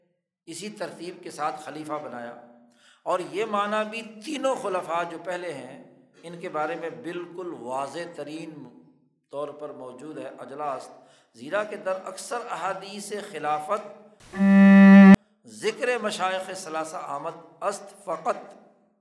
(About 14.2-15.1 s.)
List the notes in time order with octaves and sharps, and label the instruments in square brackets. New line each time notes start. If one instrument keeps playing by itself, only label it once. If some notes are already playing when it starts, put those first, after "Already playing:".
[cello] G3